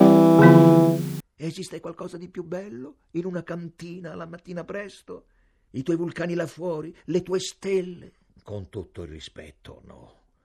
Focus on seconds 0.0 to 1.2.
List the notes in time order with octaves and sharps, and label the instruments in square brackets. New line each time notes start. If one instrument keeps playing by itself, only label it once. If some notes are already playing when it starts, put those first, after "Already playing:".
Already playing: [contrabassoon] E3 [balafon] G3 C4 G4 D5
[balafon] D3 F3 B3 F4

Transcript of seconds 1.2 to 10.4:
Esiste qualcosa di più bello in una cantina la mattina presto? I tuoi vulcani là fuori, le tue stelle? Con tutto il rispetto, no